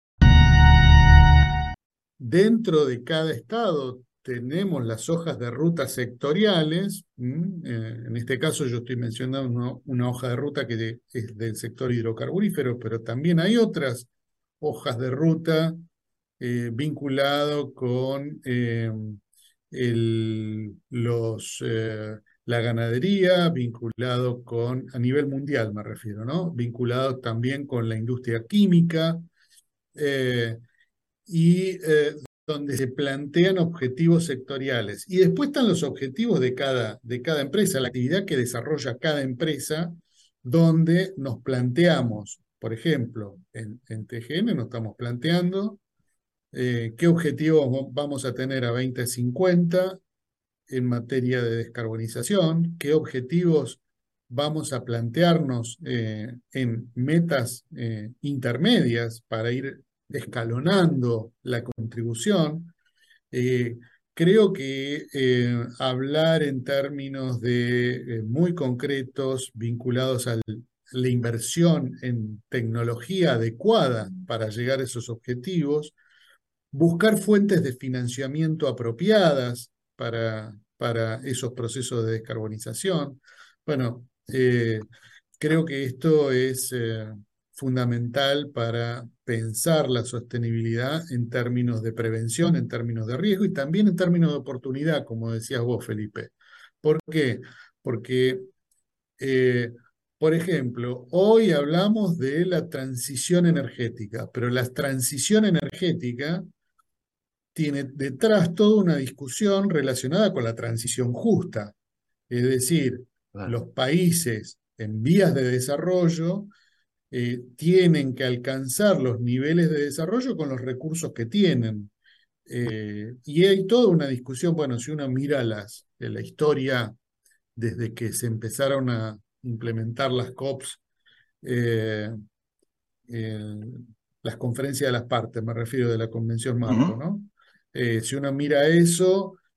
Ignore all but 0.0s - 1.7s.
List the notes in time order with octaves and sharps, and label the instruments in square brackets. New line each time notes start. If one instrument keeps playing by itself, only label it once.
[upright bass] D#1 [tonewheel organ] D2 F#5 A#5